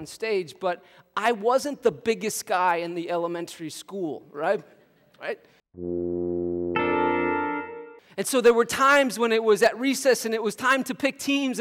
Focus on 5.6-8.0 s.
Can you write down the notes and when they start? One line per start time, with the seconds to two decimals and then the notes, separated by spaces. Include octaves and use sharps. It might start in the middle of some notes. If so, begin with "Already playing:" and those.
5.77 F2
6.76 D4 A4 A#4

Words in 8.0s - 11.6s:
And so there were times when it was at recess and it was time to pick teams.